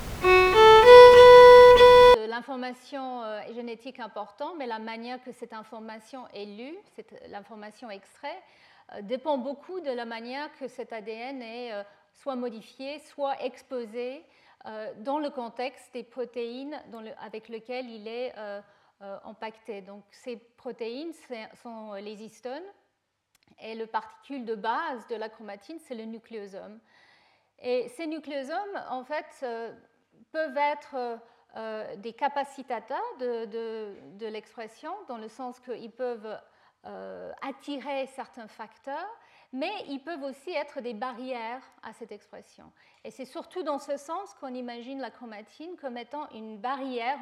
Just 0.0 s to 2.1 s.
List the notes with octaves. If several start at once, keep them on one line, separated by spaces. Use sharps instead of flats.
F#4
A4
B4
B4
B4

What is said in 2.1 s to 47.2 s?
l'information génétique importante, mais la manière que cette information est lue, l'information extraite, euh, dépend beaucoup de la manière que cet ADN est euh, soit modifié, soit exposé euh, dans le contexte des protéines avec lesquelles il est impacté. Donc ces protéines sont les histones et le particule de base de la chromatine, c'est le nucléosome. Et ces nucléosomes, en fait, peuvent être des capacitateurs de l'expression, dans le sens qu'ils peuvent euh, attirer certains facteurs, mais ils peuvent aussi être des barrières à cette expression. Et c'est surtout dans ce sens qu'on imagine la chromatine comme étant une barrière